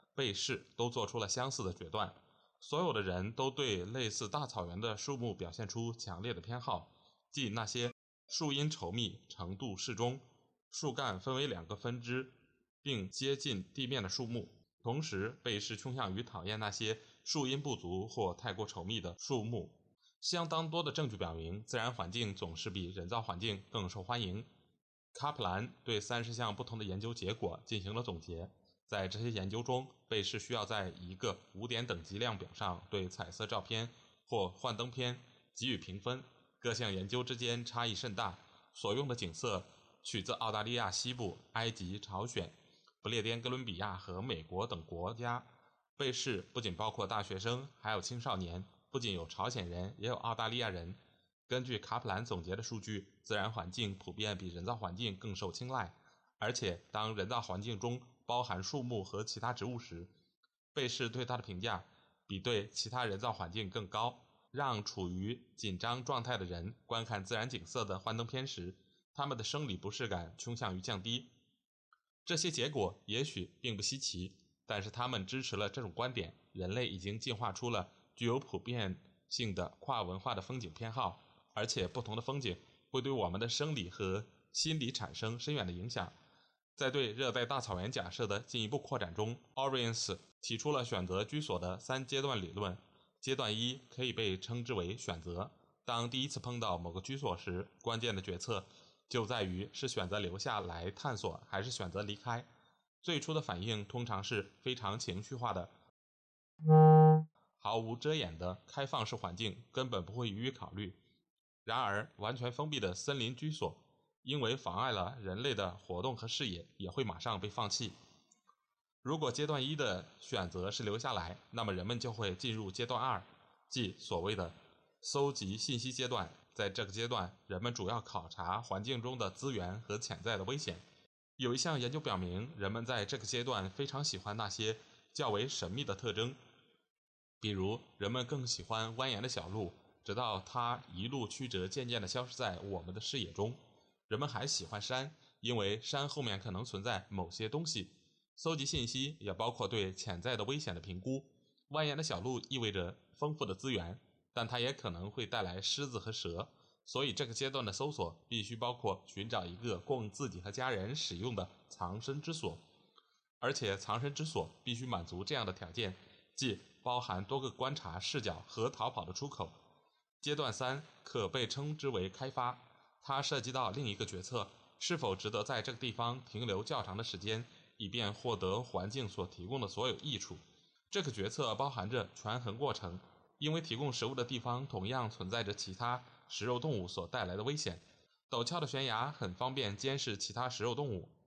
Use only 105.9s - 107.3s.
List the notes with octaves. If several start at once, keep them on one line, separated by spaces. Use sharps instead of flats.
D#3